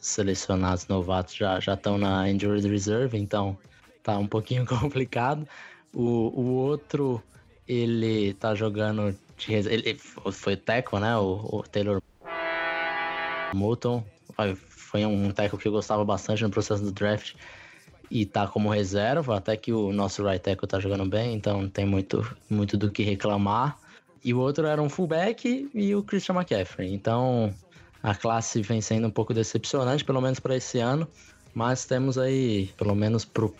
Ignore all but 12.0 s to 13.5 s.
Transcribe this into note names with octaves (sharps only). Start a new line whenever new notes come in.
F2 C3 E3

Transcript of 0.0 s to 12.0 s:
selecionados novatos já já estão na injured reserve, então tá um pouquinho complicado. O, o outro ele tá jogando de, ele foi teco, né? O, o Taylor